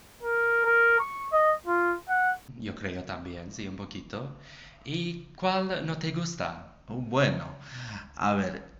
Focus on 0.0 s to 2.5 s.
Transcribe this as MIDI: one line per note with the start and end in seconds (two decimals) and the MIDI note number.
0.23 0.62 70
0.65 0.98 70
1.00 1.25 85
1.33 1.54 75
1.66 1.95 65
2.09 2.32 78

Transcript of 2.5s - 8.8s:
Yo creo también, sí, un poquito. ¿Y cuál no te gusta? Oh, Bueno, a ver,